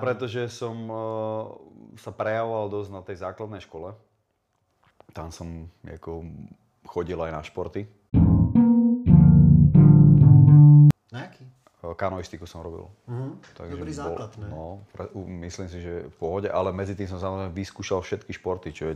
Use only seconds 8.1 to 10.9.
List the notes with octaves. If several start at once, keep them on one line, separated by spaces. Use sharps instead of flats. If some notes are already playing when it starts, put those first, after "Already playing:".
A#1 E2 G#2 C#4
A#3 B3
F#1 D2 A#2 F3
A1 D3 F3 G3
G#2 B2 D3
D3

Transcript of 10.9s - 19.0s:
Na jaký? Kanoistiku som robil. Uh-huh. Takže Dobrý základ, ne? No, myslím si, že v pohode, ale medzi tým som samozrejme vyskúšal všetky športy, čo je